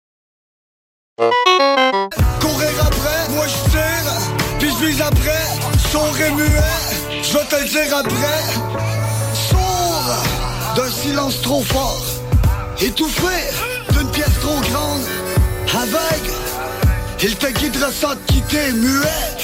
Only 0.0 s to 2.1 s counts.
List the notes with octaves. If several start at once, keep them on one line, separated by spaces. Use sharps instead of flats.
A#2
B4
F#4
C#4
C4
G3